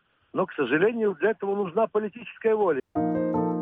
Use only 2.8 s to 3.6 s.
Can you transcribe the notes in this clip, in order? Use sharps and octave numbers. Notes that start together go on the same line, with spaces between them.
F3 A#3 D#4 F5
C5
F3 A#3 D#4 A4